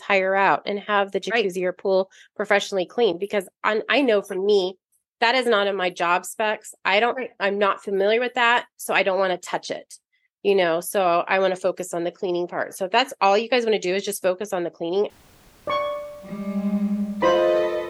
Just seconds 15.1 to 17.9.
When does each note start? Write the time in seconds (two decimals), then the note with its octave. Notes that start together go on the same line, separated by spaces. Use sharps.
15.67 D5 C#6
16.25 G3 G#3
17.22 F4 A4 B4 C5 D#5 B5